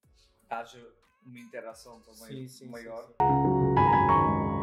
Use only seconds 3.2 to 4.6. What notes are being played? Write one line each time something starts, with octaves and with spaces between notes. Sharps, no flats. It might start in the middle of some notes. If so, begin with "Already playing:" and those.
Already playing: C#2 F#5 A#5
C#3
F#3
C#2
G#1 G#5 B5
A#5
F#2 G#5 B5
D#3 A#5 C#6
G#3